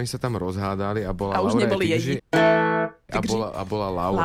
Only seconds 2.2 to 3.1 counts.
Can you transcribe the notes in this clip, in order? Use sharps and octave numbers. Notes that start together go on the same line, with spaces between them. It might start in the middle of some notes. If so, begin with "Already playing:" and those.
E3 A3